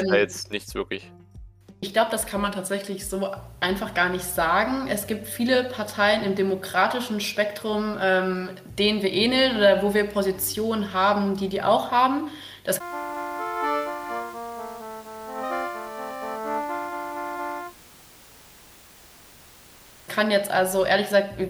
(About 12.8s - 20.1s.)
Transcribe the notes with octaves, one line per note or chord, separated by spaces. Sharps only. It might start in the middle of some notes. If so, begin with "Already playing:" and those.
Already playing: F4
D4
F4
A4
D4 D5
F4
A#3
A#3
A3
A3
A3
C4
D#5
F4 D5
A3
C4
A3
D4
F4
D4
F4
D4